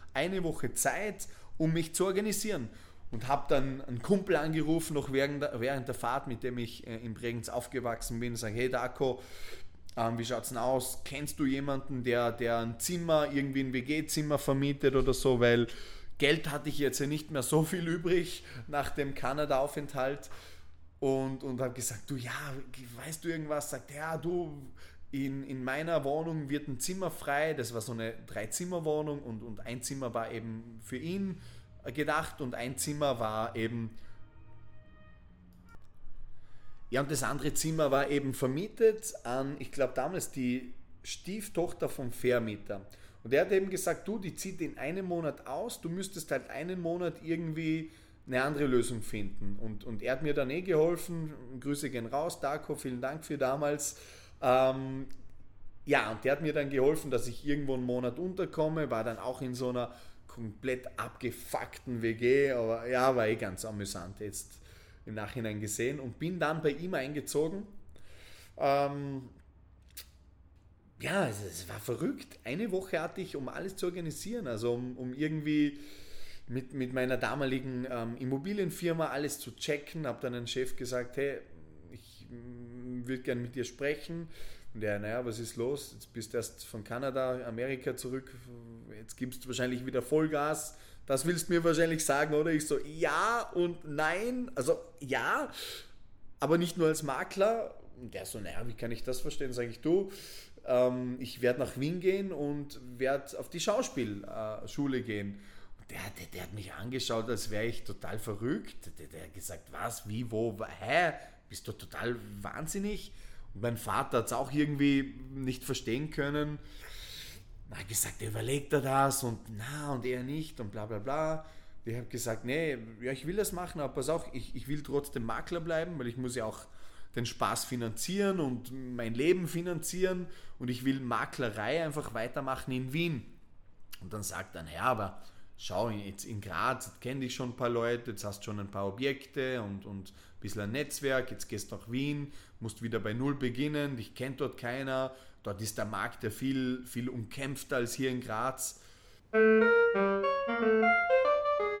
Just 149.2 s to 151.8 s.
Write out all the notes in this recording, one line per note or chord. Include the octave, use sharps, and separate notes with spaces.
A3
A#4
G3
C#5
A#3
A3
F5
C5
D5
D5
G#4